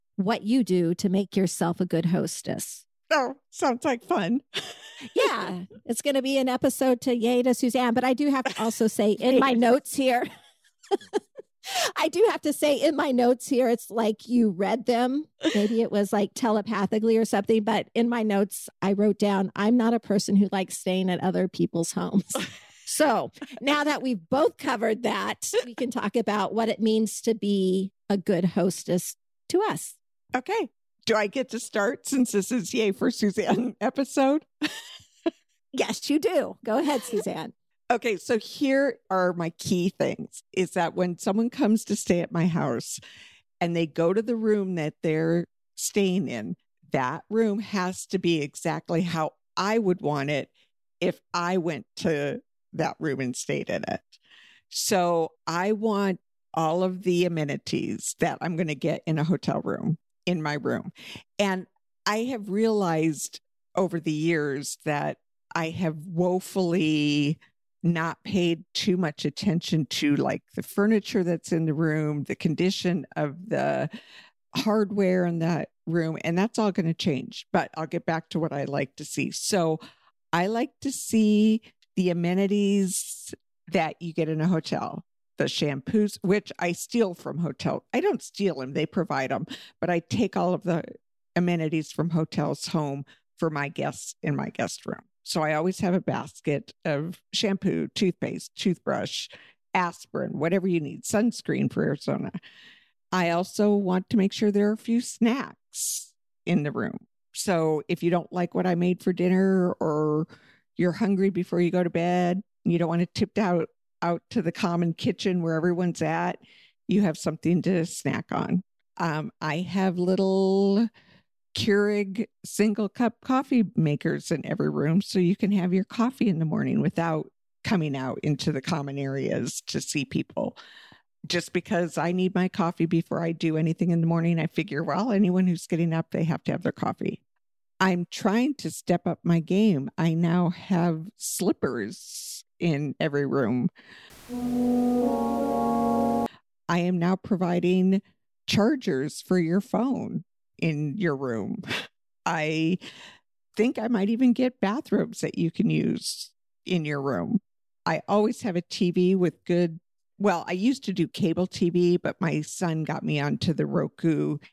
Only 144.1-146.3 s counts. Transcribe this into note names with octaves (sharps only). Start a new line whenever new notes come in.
D2 D3 G3 A#3 B3
A#3 C#4
A#3 C#4
G1 G2 E3